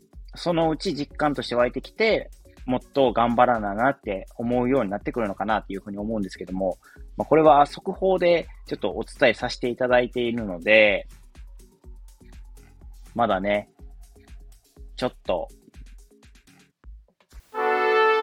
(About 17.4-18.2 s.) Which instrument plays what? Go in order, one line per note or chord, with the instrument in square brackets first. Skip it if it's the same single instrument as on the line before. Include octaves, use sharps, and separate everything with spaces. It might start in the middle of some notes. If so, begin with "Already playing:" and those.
[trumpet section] B3 D4 F#4 A4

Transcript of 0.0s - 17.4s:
そのうち実感として湧いてきて、もっと頑張らななって思うようになってくるのかなっていうふうに思うんですけども、まあ、これは速報でちょっとお伝えさせていただいているので、まだね、ちょっと、